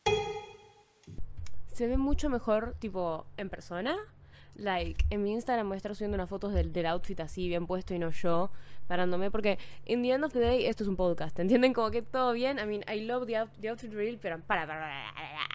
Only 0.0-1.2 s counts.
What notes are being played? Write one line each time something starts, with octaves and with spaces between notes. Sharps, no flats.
G#4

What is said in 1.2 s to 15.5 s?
Se ve mucho mejor, tipo, en persona. Like, en mi Instagram voy a estar subiendo unas fotos del, del outfit así, bien puesto y no yo, parándome. Porque, in the end of the day, esto es un podcast. ¿Entienden? Como que todo bien. I mean, I love the, the outfit real, pero para.